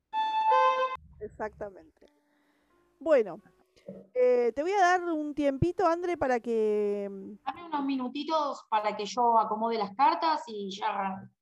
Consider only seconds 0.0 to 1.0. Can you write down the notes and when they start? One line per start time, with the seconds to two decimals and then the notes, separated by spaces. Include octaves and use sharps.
0.15 A5
0.50 C5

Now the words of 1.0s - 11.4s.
Exactamente. Bueno, eh, te voy a dar un tiempito, André, para que... Dame unos minutitos para que yo acomode las cartas y ya...